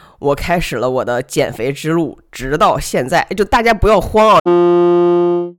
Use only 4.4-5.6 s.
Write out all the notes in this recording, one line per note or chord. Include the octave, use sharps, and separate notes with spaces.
F3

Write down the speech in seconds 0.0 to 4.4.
我开始了我的减肥之路，直到现在，就大家不要慌啊！